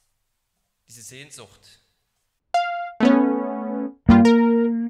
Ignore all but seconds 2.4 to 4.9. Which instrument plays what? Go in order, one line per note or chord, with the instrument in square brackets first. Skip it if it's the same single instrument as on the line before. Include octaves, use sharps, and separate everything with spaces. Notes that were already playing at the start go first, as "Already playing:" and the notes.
[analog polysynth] F5
A3 B3 C#4
[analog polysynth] G2 G3 F4 [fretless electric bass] A#3
[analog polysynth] A#4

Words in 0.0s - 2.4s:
diese Sehnsucht,